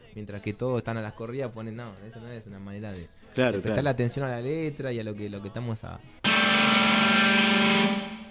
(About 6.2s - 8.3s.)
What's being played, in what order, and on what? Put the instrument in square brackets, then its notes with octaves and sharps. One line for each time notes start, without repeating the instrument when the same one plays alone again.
[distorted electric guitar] G3 A3